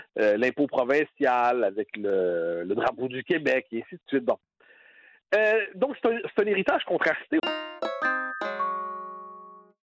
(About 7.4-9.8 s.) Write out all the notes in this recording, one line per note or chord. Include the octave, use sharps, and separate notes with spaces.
D#4 F4 F7
C5 C#5 E5
C4 D#4 D#6 G6 A6
F#3 G#3
C#6